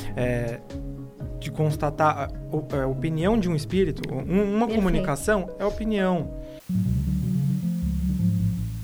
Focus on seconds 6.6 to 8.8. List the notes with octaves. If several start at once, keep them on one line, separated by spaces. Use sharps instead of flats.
F#3
A2
C#2 B2
C#3
D3 F#3
B2 F#3
C#3
F#3
D3
F3 A3
C#2
F#3
D3
G#2 F3
A1
A1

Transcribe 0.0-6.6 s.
é, de constatar a, a, opinião de um espírito. Um, uma Perfeito. comunicação é opinião.